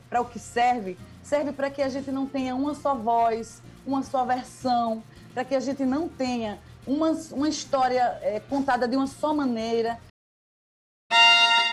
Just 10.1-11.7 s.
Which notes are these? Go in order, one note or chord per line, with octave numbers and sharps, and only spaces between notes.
F5 A#5